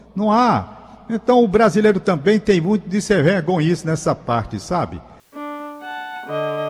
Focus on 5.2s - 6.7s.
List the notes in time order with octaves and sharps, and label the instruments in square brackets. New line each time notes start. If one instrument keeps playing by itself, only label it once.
[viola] D4
F#5 A5
D3 D#5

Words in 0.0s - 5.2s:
Não há. Então o brasileiro também tem muito de ser vergonhice nessa parte, sabe?